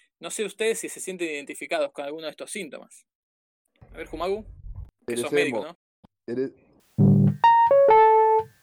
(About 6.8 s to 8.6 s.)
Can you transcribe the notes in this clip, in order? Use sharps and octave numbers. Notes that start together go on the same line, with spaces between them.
A2 D3 G3
A#5
C#5
A4 A5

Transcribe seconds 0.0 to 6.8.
No sé ustedes si se sienten identificados con alguno de estos síntomas. A ver, Jumagu. Que eres sos médico, emo. ¿no? Eres,